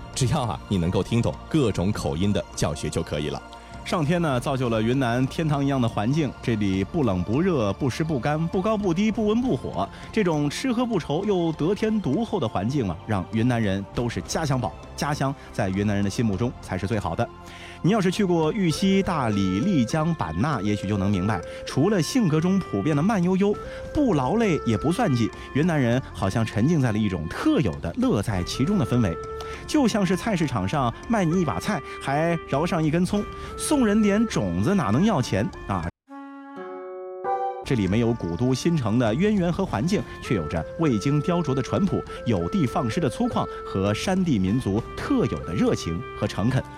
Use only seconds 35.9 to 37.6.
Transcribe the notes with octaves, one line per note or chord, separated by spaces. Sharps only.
C#4
F#3
G4 B4 G5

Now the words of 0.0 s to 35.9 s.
只要啊，你能够听懂各种口音的教学就可以了。上天呢，造就了云南天堂一样的环境，这里不冷不热，不湿不干，不高不低，不温不火，这种吃喝不愁又得天独厚的环境啊，让云南人都是家乡宝。家乡在云南人的心目中才是最好的。你要是去过玉溪、大理、丽江、版纳，也许就能明白，除了性格中普遍的慢悠悠、不劳累也不算计，云南人好像沉浸在了一种特有的乐在其中的氛围，就像是菜市场上卖你一把菜，还饶上一根葱，送人点种子哪能要钱啊？